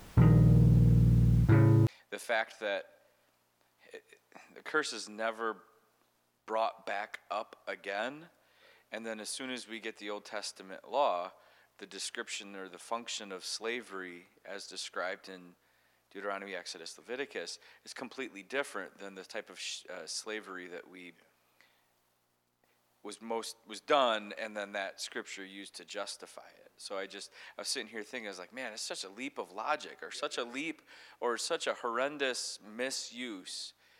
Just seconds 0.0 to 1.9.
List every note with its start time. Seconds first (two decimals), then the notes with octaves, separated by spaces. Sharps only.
0.17 A#1 D#3
1.49 A2 C#3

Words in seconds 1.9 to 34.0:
the fact that it, the curse is never brought back up again and then as soon as we get the Old Testament law, the description or the function of slavery as described in Deuteronomy, Exodus, Leviticus is completely different than the type of sh- uh, slavery that we was most was done and then that scripture used to justify it. So i just i was sitting here thinking i was like man it's such a leap of logic or such a leap or such a horrendous misuse